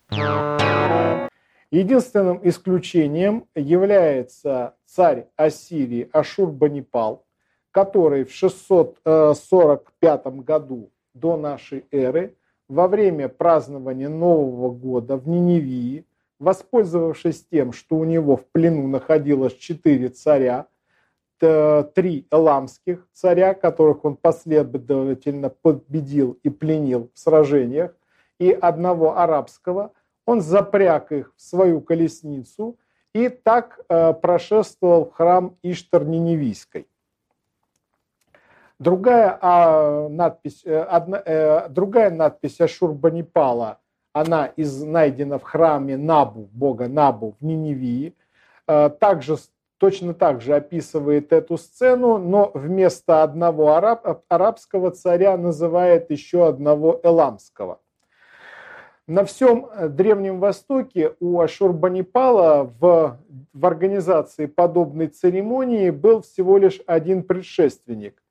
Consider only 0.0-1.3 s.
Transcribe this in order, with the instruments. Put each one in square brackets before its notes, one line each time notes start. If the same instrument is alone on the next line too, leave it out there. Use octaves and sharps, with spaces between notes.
[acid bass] G#2 [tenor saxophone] D3
[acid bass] G#2 [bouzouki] B2 F3 C#4
[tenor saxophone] E3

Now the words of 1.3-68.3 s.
Единственным исключением является царь Ассирии Ашурбанипал, который в 645 году до нашей эры во время празднования Нового года в Ниневии, воспользовавшись тем, что у него в плену находилось четыре царя, три эламских царя, которых он последовательно победил и пленил в сражениях, и одного арабского, он запряг их в свою колесницу и так э, прошествовал в храм Иштар-Ниневийской. Другая, а, надпись, э, одна, э, другая надпись Ашурбанипала, она из, найдена в храме Набу, бога Набу в Ниневии, э, также точно так же описывает эту сцену, но вместо одного араб, арабского царя называет еще одного эламского. На всем Древнем Востоке у Ашурбанипала в, в организации подобной церемонии был всего лишь один предшественник.